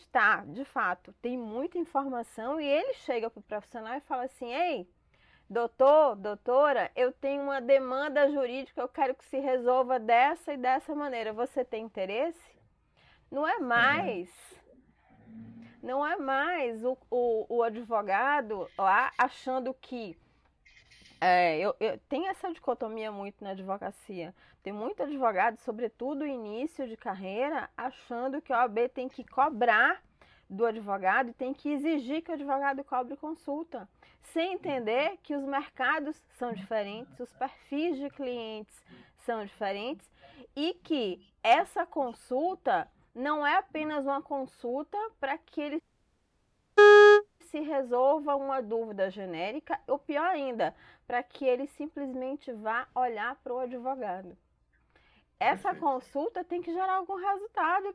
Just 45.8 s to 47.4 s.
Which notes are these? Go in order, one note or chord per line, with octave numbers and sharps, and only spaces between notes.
G#4